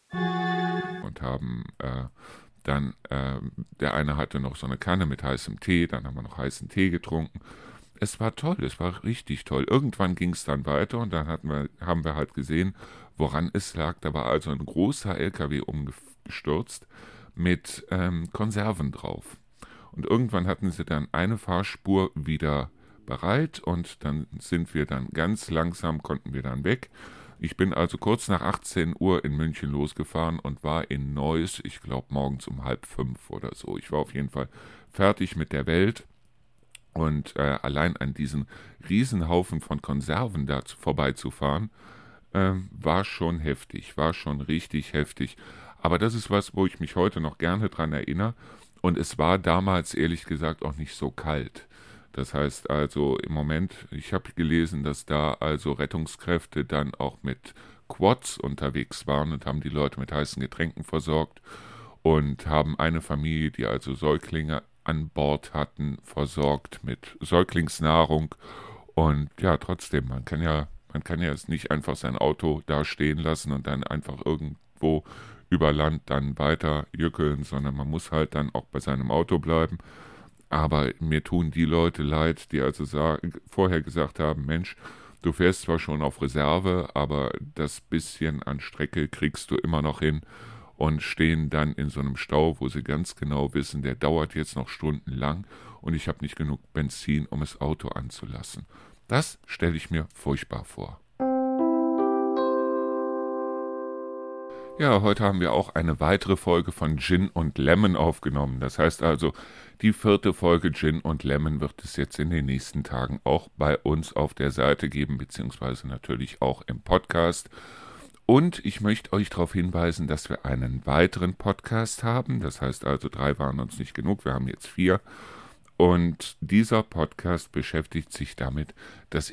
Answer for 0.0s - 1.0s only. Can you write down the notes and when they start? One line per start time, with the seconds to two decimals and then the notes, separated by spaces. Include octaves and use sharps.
0.13 F3 F#4 G#4 A6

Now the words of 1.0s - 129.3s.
und haben äh, dann, äh, der eine hatte noch so eine Kanne mit heißem Tee, dann haben wir noch heißen Tee getrunken es war toll, es war richtig toll. Irgendwann ging es dann weiter und dann hatten wir, haben wir halt gesehen, woran es lag. Da war also ein großer LKW umgestürzt mit ähm, Konserven drauf. Und irgendwann hatten sie dann eine Fahrspur wieder bereit und dann sind wir dann ganz langsam, konnten wir dann weg. Ich bin also kurz nach 18 Uhr in München losgefahren und war in Neuss, ich glaube morgens um halb fünf oder so. Ich war auf jeden Fall fertig mit der Welt und äh, allein an diesen Riesenhaufen von Konserven da vorbeizufahren, äh, war schon heftig, war schon richtig heftig. Aber das ist was, wo ich mich heute noch gerne dran erinnere. Und es war damals ehrlich gesagt auch nicht so kalt. Das heißt also im Moment, ich habe gelesen, dass da also Rettungskräfte dann auch mit Quads unterwegs waren und haben die Leute mit heißen Getränken versorgt und haben eine Familie, die also Säuglinge an Bord hatten, versorgt mit Säuglingsnahrung. Und ja, trotzdem, man kann ja, man kann ja jetzt nicht einfach sein Auto da stehen lassen und dann einfach irgendwo über Land dann weiter jückeln, sondern man muss halt dann auch bei seinem Auto bleiben. Aber mir tun die Leute leid, die also vorher gesagt haben, Mensch, du fährst zwar schon auf Reserve, aber das bisschen an Strecke kriegst du immer noch hin und stehen dann in so einem Stau, wo sie ganz genau wissen, der dauert jetzt noch stundenlang und ich habe nicht genug Benzin, um das Auto anzulassen. Das stelle ich mir furchtbar vor. Ja, heute haben wir auch eine weitere Folge von Gin und Lemon aufgenommen. Das heißt also, die vierte Folge Gin und Lemon wird es jetzt in den nächsten Tagen auch bei uns auf der Seite geben, beziehungsweise natürlich auch im Podcast. Und ich möchte euch darauf hinweisen, dass wir einen weiteren Podcast haben. Das heißt also, drei waren uns nicht genug. Wir haben jetzt vier. Und dieser Podcast beschäftigt sich damit, dass